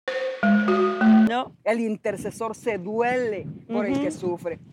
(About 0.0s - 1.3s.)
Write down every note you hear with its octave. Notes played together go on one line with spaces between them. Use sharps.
C5
G#3
F#4
A3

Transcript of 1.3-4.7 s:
No. El intercesor se duele por el que sufre.